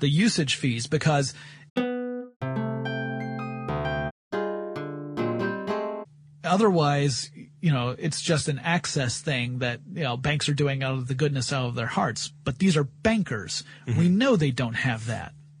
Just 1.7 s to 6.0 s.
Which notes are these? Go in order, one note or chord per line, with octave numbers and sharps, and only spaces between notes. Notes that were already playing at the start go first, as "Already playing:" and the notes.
B3
C3
A3
G5
C7
D#6
D2
G5
G3 D#4 F4 G#4
D3
A#2 F#3 G#3 C4
G3 C4 D#4 G4
G#3 A3 C4 G#4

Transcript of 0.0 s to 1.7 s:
the usage fees because